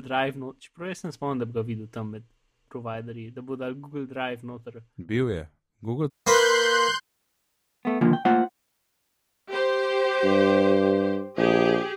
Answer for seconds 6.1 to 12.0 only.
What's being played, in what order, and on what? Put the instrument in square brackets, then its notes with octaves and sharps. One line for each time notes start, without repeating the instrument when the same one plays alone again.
[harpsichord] A#3 B4 [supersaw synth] C6 F#6 G6
[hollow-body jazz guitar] A3 B3
D#2 A#2 D3 F3
G5
A3 A#3 F4 C5 F#5
[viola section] G4 C5
[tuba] G2
[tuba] A#1 [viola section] G4 G#4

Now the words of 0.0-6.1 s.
Drive, no, čeprav jaz sem spomnil, da bi ga videl tam med providerji, da bo dal Google Drive noter. bil je. Google